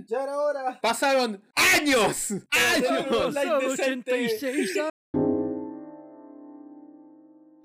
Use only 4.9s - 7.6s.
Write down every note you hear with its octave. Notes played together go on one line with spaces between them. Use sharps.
D#3 C4 D4 E4 G#4